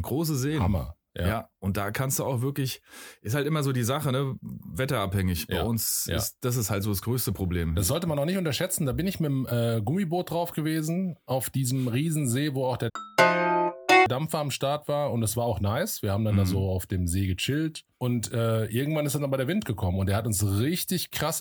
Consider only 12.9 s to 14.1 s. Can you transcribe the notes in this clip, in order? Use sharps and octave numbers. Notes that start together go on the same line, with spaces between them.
E6
F3 D#4 F#4 C5 D#5 E5
E4 F#4 F5 F#5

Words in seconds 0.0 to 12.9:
Große Seen. Hammer. Ja. und da kannst du auch wirklich, ist halt immer so die Sache, ne, wetterabhängig. Bei Ja, uns ja. ist, das ist halt so das größte Problem. Das sollte man auch nicht unterschätzen. Da bin ich mit dem äh, Gummiboot drauf gewesen, auf diesem Riesensee, wo auch der